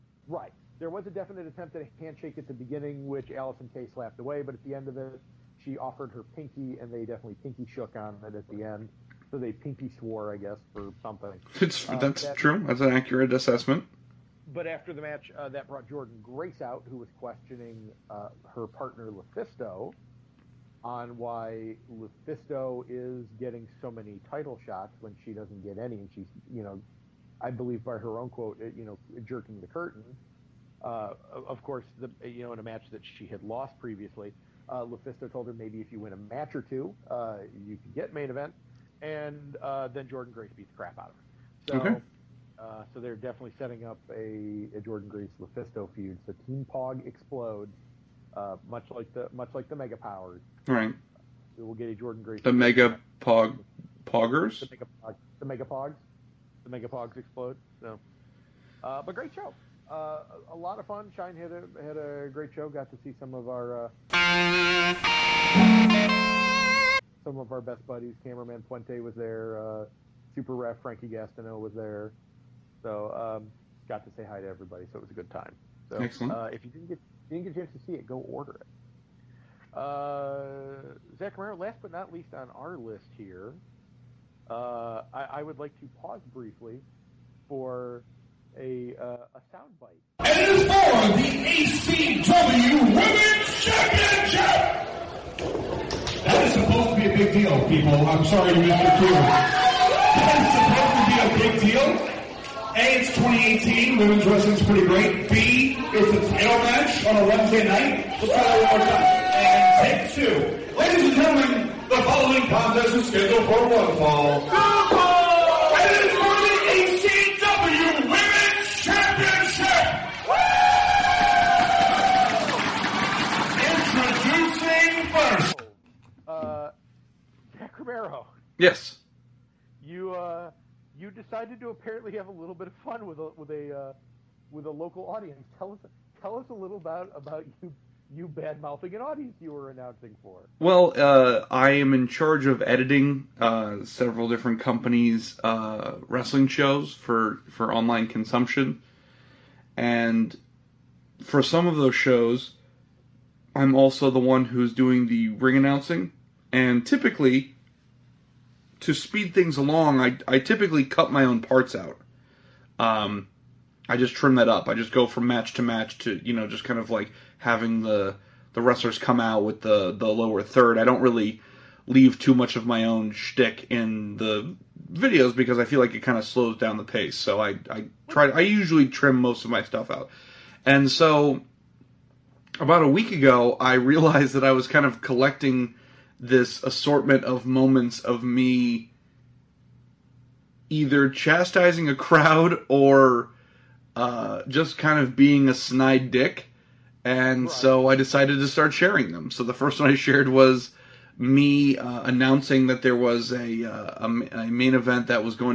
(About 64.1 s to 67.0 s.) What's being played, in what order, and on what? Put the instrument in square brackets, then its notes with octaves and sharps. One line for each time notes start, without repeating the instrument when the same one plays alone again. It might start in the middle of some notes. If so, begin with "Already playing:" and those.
[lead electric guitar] F3
F2 A#4
[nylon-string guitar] F#3 A3 F#5
[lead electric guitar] F4 D#5
C5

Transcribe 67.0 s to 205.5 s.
some of our best buddies. Cameraman Puente was there. Uh, Super Ref Frankie Gastineau was there. So um, got to say hi to everybody. So it was a good time. So Excellent. Uh, if you didn't get didn't get a chance to see it, go order it. Uh, Zach Romero, last but not least on our list here, uh, I, I would like to pause briefly for a uh, a soundbite. And it is for the ACW Women's Championship! That is supposed to be a big deal, people. I'm sorry to. Q. That is supposed to be a big deal. A, it's 2018. Women's wrestling's pretty great. B, it's a title match on a Wednesday night. Let's try that one more time. And take two. Ladies and gentlemen, the following contest is scheduled for one fall. And it is for the ACW Women's Championship! Introducing first. Uh, Zach Romero, Yes. you uh, you decided to apparently have a little bit of fun with a with a uh, with a local audience. Tell us tell us a little about about you you bad mouthing an audience you were announcing for. Well, uh, I am in charge of editing uh, several different companies' uh, wrestling shows for for online consumption, and for some of those shows, I'm also the one who's doing the ring announcing. And typically, to speed things along, I I typically cut my own parts out. Um, I just trim that up. I just go from match to match to you know just kind of like having the the wrestlers come out with the the lower third. I don't really leave too much of my own shtick in the videos because I feel like it kind of slows down the pace. So I I try I usually trim most of my stuff out. And so about a week ago, I realized that I was kind of collecting this assortment of moments of me either chastising a crowd or uh, just kind of being a snide dick. And Right. so I decided to start sharing them. So the first one I shared was me uh, announcing that there was a, uh, a a main event that was going